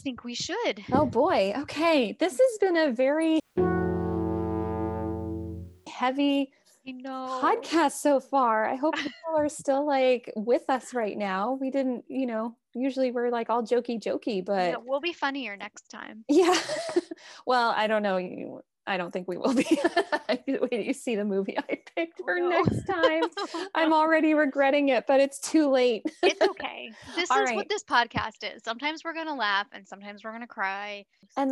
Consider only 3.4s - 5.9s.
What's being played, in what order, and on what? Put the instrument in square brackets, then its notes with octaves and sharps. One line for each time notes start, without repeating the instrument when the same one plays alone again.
[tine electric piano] F2 [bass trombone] A2 [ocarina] E4 [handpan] F#4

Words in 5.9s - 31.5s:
heavy. Podcast so far i hope people are still like with us right now we didn't you know usually we're like all jokey jokey but Yeah, we'll be funnier next time. Yeah. well, I don't know. I don't think we will be. Wait you see the movie I picked for no. next time. I'm already regretting it, but it's too late. it's okay. This All is right. what this podcast is. Sometimes we're gonna laugh and sometimes we're gonna cry. And